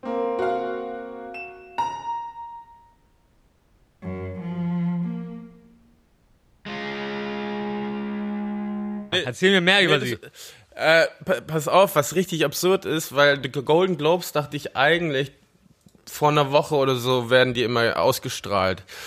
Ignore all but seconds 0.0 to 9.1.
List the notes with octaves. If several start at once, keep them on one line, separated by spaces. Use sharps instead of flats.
A#3 C4
F#4 F5
E7
A#5
F#2
F3
A#3
G#3 F4